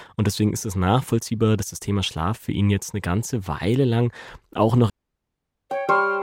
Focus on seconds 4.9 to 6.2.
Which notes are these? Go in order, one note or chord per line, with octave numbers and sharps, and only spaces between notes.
C#5 G5
G3 C5 C#5 F6